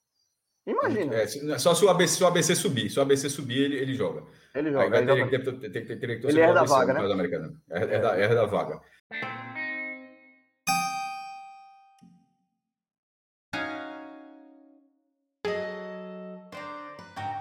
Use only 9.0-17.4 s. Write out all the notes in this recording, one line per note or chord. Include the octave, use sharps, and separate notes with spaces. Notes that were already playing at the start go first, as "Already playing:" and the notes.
A3 D4
A#2 C4
D#4
G5 D#6
C#4 D#4 F#4 F5 G#5 A#5
F#3 G#4 A4 D#5 A#5
D3 C5 D5 A#5
B4
G#2 D3 F#4 G5 A#5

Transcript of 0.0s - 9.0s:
Imagina. É, só se o, ABC, se o ABC subir. Se o ABC subir, ele, ele joga. Ele joga. Aí vai ter, ter, ter, ter, ter, ele é da vaga, né? É, é, da, é da vaga.